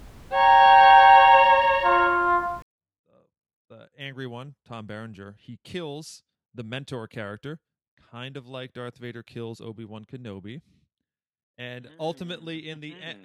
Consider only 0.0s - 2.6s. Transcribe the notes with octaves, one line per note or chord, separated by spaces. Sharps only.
C#5 G5 A#5
F4